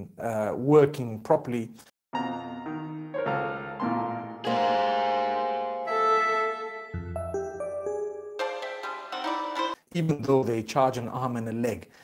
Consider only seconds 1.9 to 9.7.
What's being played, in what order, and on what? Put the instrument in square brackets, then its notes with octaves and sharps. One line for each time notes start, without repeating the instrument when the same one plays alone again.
[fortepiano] F2 B2 A#5
D#3
A#4 C5 C#5
C#2 A4 F5 A#5 F6
A1 A#2 A#3 A5 C6
[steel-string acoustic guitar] G#3 A#3 G4 [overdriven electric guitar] G#4 C5
[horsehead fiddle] A4 [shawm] E5
[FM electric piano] F2
E5
G4
D5
G#4
[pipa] C5 D5 F5 A5
E5 G5
G3 G#3 D4
D3 D#3 C4 F#5
D#4 E4 D5
D4 E4 A4 C5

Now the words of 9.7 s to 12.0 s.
even though they charge an arm and a leg.